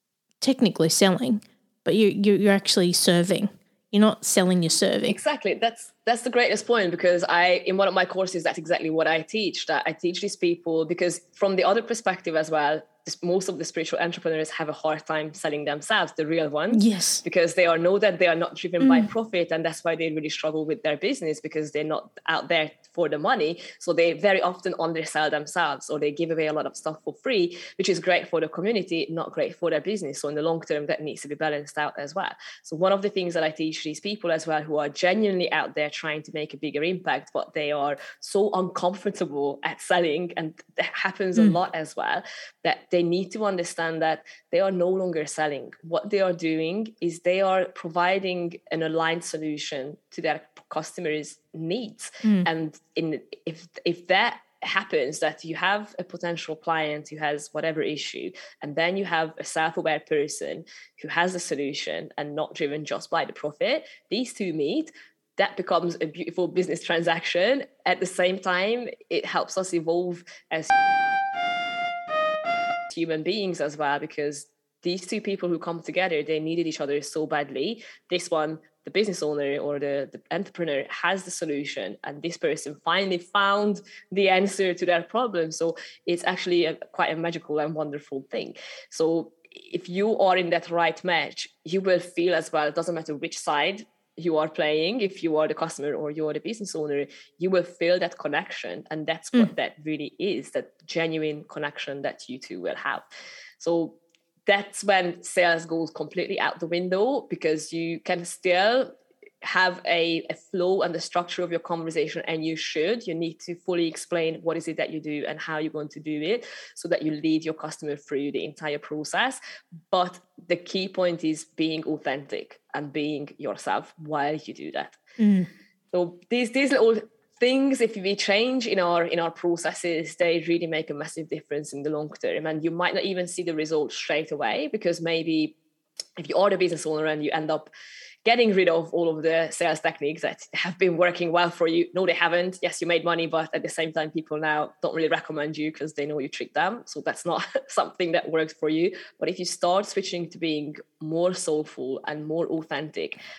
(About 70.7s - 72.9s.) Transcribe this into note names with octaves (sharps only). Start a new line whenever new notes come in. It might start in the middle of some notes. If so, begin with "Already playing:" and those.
Already playing: G5
F5
D#5
F5